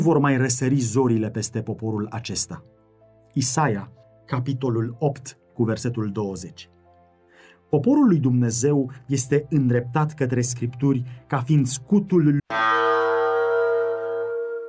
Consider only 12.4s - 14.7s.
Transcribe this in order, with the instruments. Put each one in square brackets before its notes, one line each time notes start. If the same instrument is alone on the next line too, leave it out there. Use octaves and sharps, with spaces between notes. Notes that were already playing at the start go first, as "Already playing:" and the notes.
[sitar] A2
[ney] A#4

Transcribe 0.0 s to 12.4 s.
vor mai răsări zorile peste poporul acesta. Isaia, capitolul 8, cu versetul 20. Poporul lui Dumnezeu este îndreptat către Scripturi ca fiind scutul